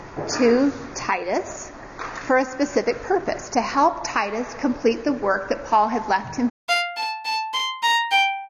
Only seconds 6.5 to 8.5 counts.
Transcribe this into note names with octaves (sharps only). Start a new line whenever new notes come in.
F5
A5
A5
C6
A#5
G5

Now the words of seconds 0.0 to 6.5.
to Titus for a specific purpose to help Titus complete the work that Paul had left him